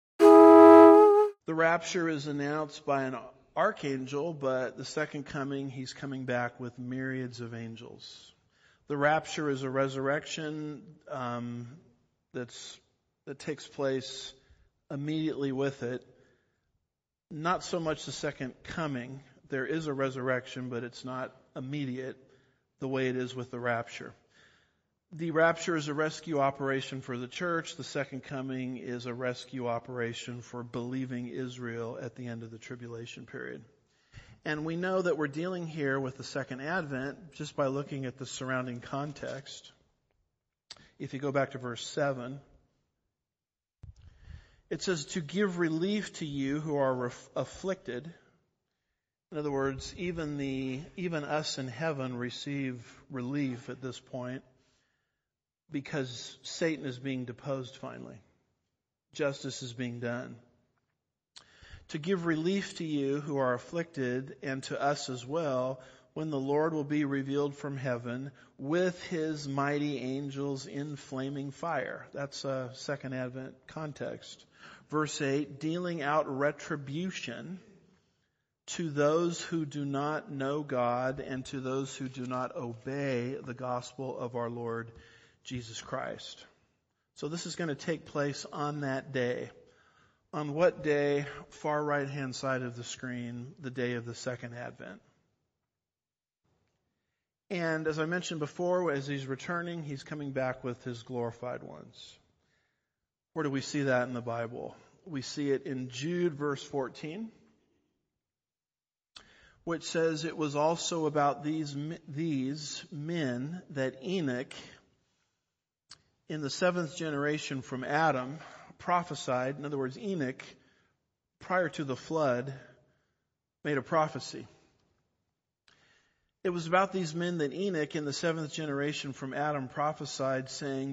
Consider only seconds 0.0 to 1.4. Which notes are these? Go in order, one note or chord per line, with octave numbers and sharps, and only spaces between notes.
E4 G#4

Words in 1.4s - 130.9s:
The rapture is announced by an archangel, but the second coming, he's coming back with myriads of angels. The rapture is a resurrection um, that's that takes place immediately with it. Not so much the second coming. There is a resurrection, but it's not immediate the way it is with the rapture. The rapture is a rescue operation for the church. The second coming is a rescue operation for believing Israel at the end of the tribulation period. And we know that we're dealing here with the second advent just by looking at the surrounding context. If you go back to verse 7, it says to give relief to you who are afflicted. In other words, even the, even us in heaven receive relief at this point because Satan is being deposed finally. Justice is being done. To give relief to you who are afflicted and to us as well when the Lord will be revealed from heaven with his mighty angels in flaming fire. That's a second advent context. Verse 8, dealing out retribution to those who do not know God and to those who do not obey the gospel of our Lord Jesus Christ. So this is going to take place on that day. On what day? Far right hand side of the screen, the day of the second advent. And as I mentioned before, as he's returning, he's coming back with his glorified ones. Where do we see that in the Bible? We see it in Jude verse 14 which says it was also about these, these men that Enoch in the seventh generation from Adam prophesied. In other words, Enoch, prior to the flood, made a prophecy. It was about these men that Enoch in the seventh generation from Adam prophesied saying,